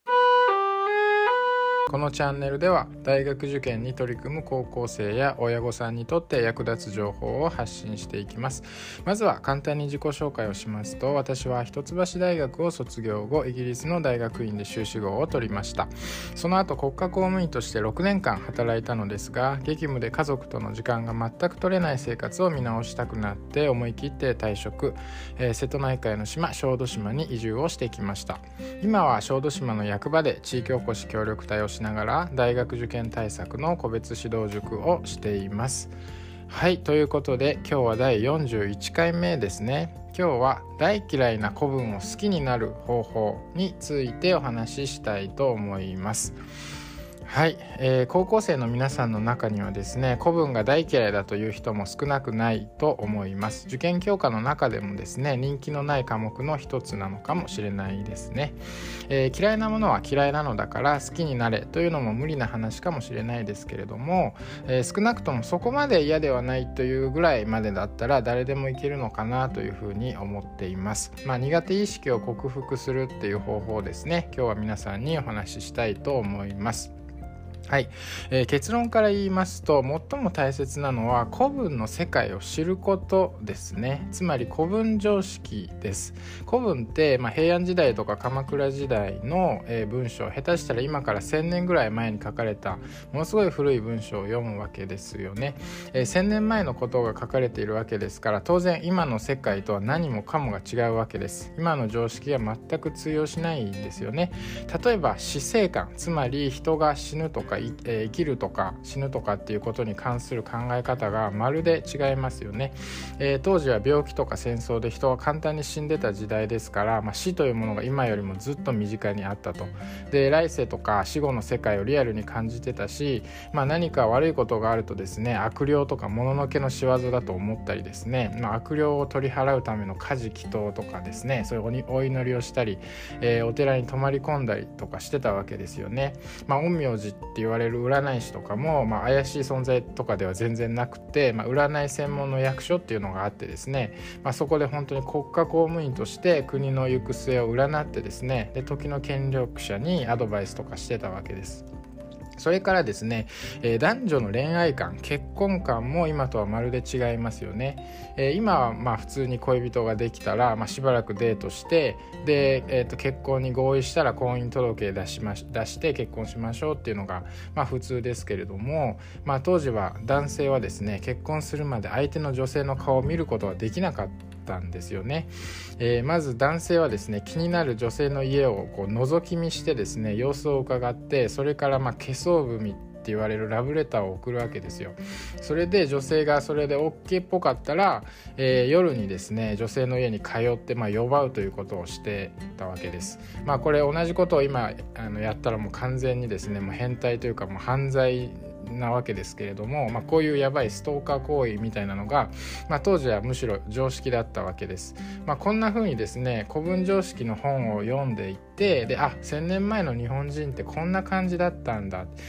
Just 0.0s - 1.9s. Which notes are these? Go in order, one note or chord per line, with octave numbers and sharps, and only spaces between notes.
B4
G4
G#4
B4